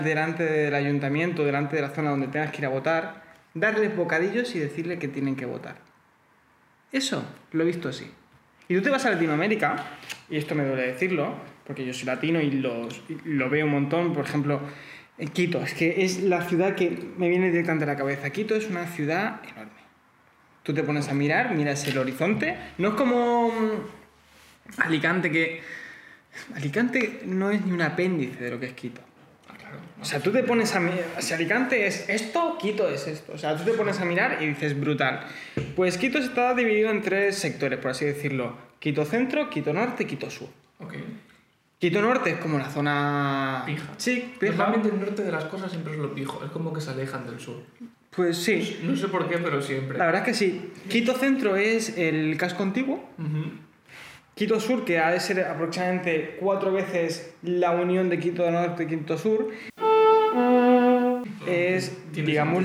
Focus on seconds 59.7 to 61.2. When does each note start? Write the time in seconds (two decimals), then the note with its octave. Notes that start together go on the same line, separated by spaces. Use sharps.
59.81 A4
60.35 B3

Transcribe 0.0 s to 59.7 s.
delante del ayuntamiento, delante de la zona donde tengas que ir a votar, darles bocadillos y decirles que tienen que votar. Eso lo he visto así. Y tú te vas a Latinoamérica, y esto me duele decirlo, porque yo soy latino y, lo veo un montón, por ejemplo, Quito, es que es la ciudad que me viene directamente a la cabeza. Quito es una ciudad enorme. Tú te pones a mirar, miras el horizonte, no es como mm, Alicante que Alicante no es ni un apéndice de lo que es Quito. O sea, tú te pones a mirar, si Alicante es esto, Quito es esto. O sea, tú te pones a mirar y dices, brutal. Pues Quito está dividido en tres sectores, por así decirlo. Quito Centro, Quito Norte Quito Sur. Ok. Quito Norte es como la zona... Pija. Sí, pija. Normalmente el norte de las cosas siempre es lo pijo. Es como que se alejan del sur. Pues sí, No sé por qué, pero siempre. la verdad es que sí. Quito Centro es el casco antiguo. Ujú. Quito Sur, que ha de ser aproximadamente cuatro veces la unión de Quito Norte y Quito Sur,